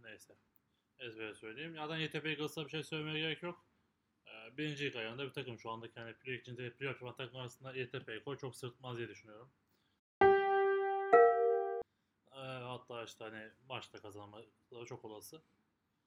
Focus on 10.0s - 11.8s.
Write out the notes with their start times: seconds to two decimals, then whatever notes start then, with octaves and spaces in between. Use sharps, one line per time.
10.21 G4
11.13 A#4 F5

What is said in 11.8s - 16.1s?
Ee, hatta işte hani maçta kazanmaları çok olası.